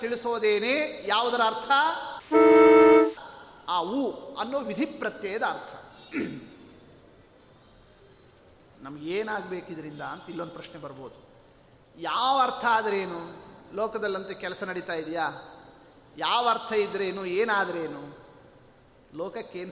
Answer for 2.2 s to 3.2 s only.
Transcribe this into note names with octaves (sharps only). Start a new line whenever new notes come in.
D#4 E4 A4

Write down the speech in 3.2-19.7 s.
ಆ ಉ ಅನ್ನೋ ವಿಧಿ ಪ್ರತ್ಯಯದ ಅರ್ಥ ನಮಗೇನಾಗಬೇಕಿದ್ರಿಂದ ಅಂತ ಇಲ್ಲೊಂದು ಪ್ರಶ್ನೆ ಬರ್ಬೋದು. ಯಾವ ಅರ್ಥ ಆದರೇನು? ಲೋಕದಲ್ಲಂತೂ ಕೆಲಸ ನಡೀತಾ ಇದೆಯಾ? ಯಾವ ಅರ್ಥ ಇದ್ರೇನು? ಏನಾದ್ರೇನು? ಲೋಕಕ್ಕೇನು